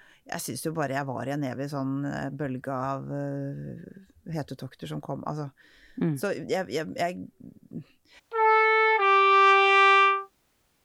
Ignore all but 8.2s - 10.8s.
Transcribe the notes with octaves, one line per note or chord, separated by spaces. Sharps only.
A4
G4